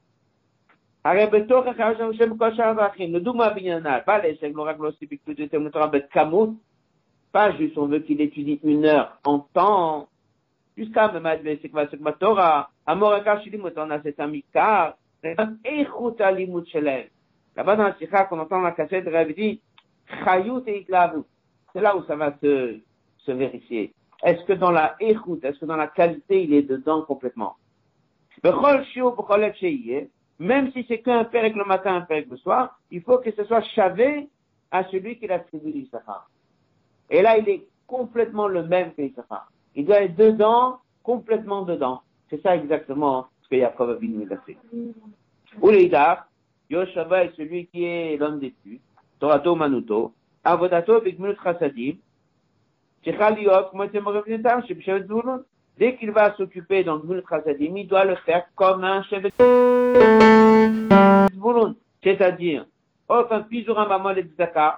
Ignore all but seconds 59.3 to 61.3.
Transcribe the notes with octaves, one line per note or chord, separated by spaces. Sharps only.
B3
B3
A3
A3
G3